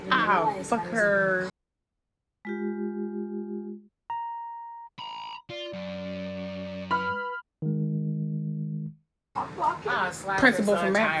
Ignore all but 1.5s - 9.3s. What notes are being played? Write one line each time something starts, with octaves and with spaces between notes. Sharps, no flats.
G#3 F4 G4
A#5
A#5 B5
F4 D5
F#2
B4 B5 F6
D#3 G#3